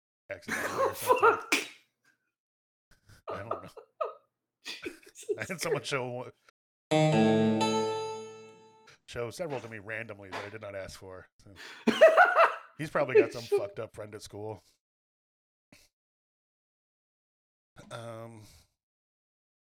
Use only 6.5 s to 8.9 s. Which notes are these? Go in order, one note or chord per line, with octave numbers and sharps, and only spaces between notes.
D#3
A2
A4